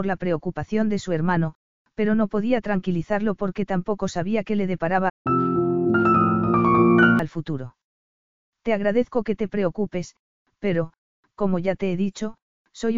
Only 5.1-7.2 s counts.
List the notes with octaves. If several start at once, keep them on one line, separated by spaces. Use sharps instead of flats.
C3 F3 E6
C3 F3
A2 F3
F6
E6
A2 F3 D#6
A#2 F3 D#6
D6
C#6
A#2 F3 D6
F#6
A#2 F6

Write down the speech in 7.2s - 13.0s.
al futuro. Te agradezco que te preocupes, pero, como ya te he dicho, soy